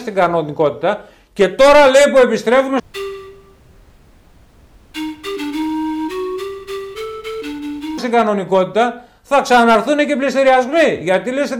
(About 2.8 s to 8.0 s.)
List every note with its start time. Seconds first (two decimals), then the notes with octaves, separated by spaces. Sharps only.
2.94 G4
4.95 D#4
5.24 G4
5.38 D4
5.52 D#4
6.09 F#4
6.38 G4
6.67 G4
6.96 A4
7.24 A4
7.43 D4
7.62 D4
7.81 D#4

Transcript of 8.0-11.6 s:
στην κανονικότητα θα ξαναρθούν και πληστηριασμοί. Γιατί λέει στην